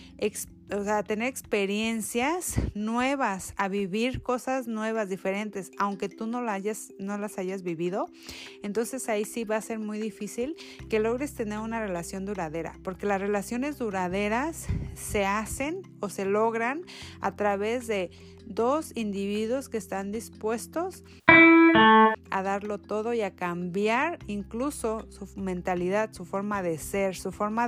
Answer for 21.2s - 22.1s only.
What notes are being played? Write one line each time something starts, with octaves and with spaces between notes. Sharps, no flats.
E4
A3